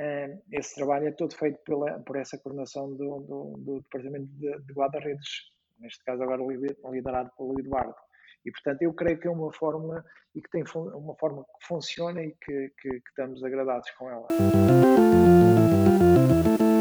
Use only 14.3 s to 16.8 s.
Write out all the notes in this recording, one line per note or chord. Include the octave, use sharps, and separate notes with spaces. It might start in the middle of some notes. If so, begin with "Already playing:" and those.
Already playing: E4
G2
G2
C3 F4
C4 G4
A3 F4
F2
F3
A2
E3 E4
G2
G3 F4
F2 F4
C3 E4
E2 E4
A3 E4
A3 E4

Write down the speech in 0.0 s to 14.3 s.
esse trabalho é todo feito pela, por essa coordenação do, do, do Departamento de, de Guarda-Redes, neste caso agora liderado pelo Eduardo. E, portanto, eu creio que é uma fórmula e que tem uma forma que funciona e que, que, que estamos agradados com ela